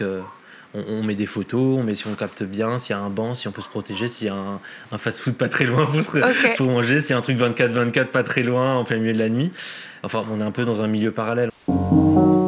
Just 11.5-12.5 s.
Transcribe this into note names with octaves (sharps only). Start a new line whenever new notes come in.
F#1
D#3
F#3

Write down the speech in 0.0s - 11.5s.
euh, on, on met des photos, on met si on capte bien, s'il y a un banc, si on peut se protéger, s'il y a un, un fast-food pas très loin pour, se- pour manger, s'il y a un truc 24-24 pas très loin en plein milieu de la nuit. Enfin, on est un peu dans un milieu parallèle.